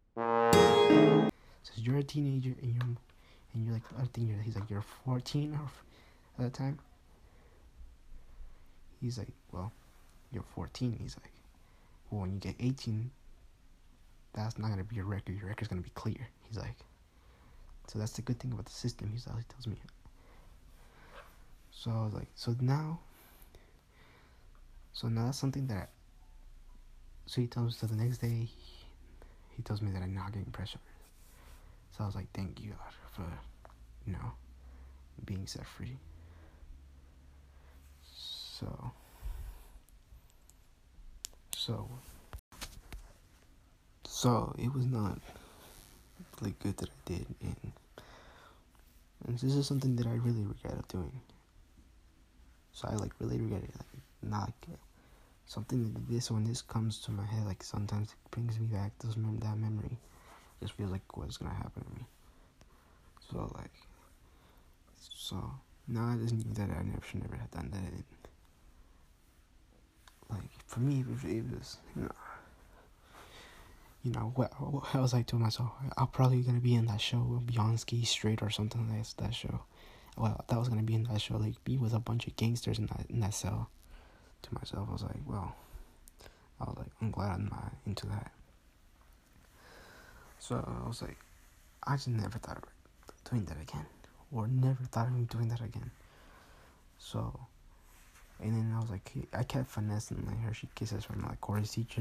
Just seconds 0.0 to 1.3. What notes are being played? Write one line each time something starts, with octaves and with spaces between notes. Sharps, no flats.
A#2
G#4 A#4
C2 D#3 A3 D#4